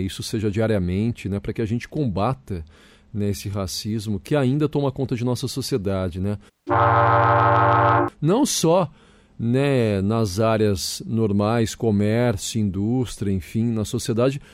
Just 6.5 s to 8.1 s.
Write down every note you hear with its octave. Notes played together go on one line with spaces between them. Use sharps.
G2 A#2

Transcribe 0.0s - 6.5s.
Isso seja diariamente, né, para que a gente combata né, esse racismo que ainda toma conta de nossa sociedade, né?